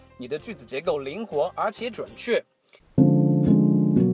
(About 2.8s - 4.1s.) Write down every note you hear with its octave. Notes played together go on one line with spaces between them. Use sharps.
D3 F3 G#3 C#4
D3 F3 G#3 C#4
B2 F#3 A#3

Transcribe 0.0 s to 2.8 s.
你的句子结构灵活而且准确。